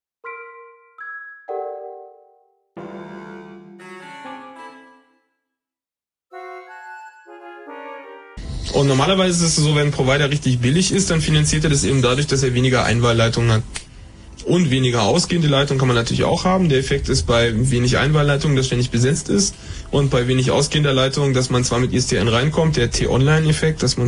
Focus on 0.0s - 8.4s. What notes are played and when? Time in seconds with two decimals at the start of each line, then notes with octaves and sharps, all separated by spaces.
0.24 A#4 C6 F6 B6 D7
0.98 E6 G#6
1.48 G4 A4 A#4 D5 F#5 G5
2.77 D2 E3 G3 F4
3.78 F#3
3.99 C#3 C#4 D4
4.25 C4 G#5 D6
4.56 D3 E4
6.32 F#4 C5 F5 E6
6.67 A5 F#6 G#6
7.26 F4 G#4 C#5
7.40 F4 G#4 C#5
7.66 C#4 D4 A#4 C#5
8.03 G4 A#4